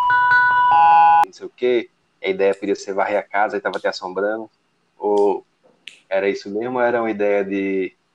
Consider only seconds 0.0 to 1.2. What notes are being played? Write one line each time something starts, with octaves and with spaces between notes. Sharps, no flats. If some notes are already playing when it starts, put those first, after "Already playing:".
Already playing: B5
F#6
F#6
B5
G#5
G#5